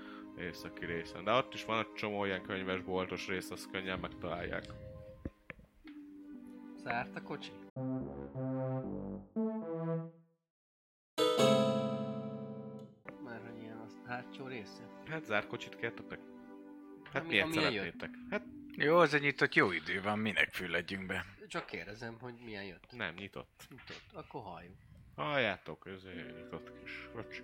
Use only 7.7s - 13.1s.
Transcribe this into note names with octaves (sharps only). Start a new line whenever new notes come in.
C3
C#2
C3
G1
A3
E3
D#4 A4 B4
C#2 A2 C4 E4 G#4 C#6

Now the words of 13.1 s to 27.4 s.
Már hogy ilyen az hátsó része? Hát zárt kocsit kértetek? Hát Ami- miért szeretnétek? Hát Jó, az egy nyitott jó idő van, minek fülledjünk be. Csak kérdezem, hogy milyen jött. nem, nyitott. Nyitott. Akkor halljuk. Halljátok, ez egy nyitott kis kocsi.